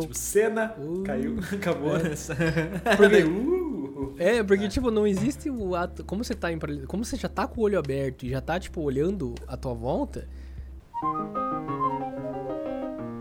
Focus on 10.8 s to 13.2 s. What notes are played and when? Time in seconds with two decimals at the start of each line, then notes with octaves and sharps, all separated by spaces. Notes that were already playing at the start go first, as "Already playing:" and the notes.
10.94 A#5
11.02 D#3 C6
11.14 D#6
11.19 G#3
11.35 C4 D#6
11.51 D#3
11.68 C#3 C#6
11.79 C6
11.84 C4
11.89 A#5
12.00 C4 G5
12.11 C#5
12.17 C#3
12.23 D#5
12.33 G4 C#5
12.44 C5
12.49 D#4 C#5
12.66 C4
12.82 D#4
12.98 A#2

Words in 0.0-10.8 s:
tipo cena, Uh, caiu, acabou é. nessa. Porque- Daí, É, porque, tipo, não existe o ato. Como você tá em Como você já tá com o olho aberto e já tá, tipo, olhando à tua volta,